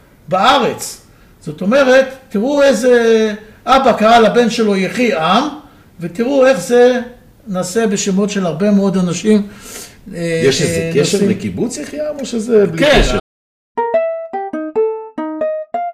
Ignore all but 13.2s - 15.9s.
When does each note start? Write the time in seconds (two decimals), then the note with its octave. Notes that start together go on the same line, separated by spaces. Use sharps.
13.77 A#4
13.94 E5
14.33 G4
14.53 D#4
14.76 A4
15.18 D#4
15.41 D#5
15.74 F5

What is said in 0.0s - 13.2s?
בארץ. זאת אומרת, תראו איזה אבא קרא לבן שלו יחי עם, ותראו איך זה נעשה בשמות של הרבה מאוד אנשים. אה, יש איזה קשר נושאים- לקיבוץ יחיעם או שזה בלי כן, קשר?